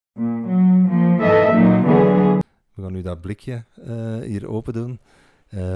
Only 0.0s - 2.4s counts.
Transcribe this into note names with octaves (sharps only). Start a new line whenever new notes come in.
A#2
F#3
F3 A#3
G#2 E3 A4 D#5 E5
A#2 F#3 A#3 D#4
D3 E3 F#3 B3 G#4